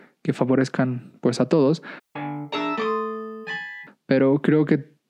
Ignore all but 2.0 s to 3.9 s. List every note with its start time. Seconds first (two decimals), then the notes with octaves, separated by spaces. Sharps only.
2.15 D3 D5 G#5
2.52 D4 G#4 D5 E5 A5 A#5
2.78 A3 A4 C6 D6 D#6
3.47 G#5 A5 B5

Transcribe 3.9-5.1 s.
pero creo que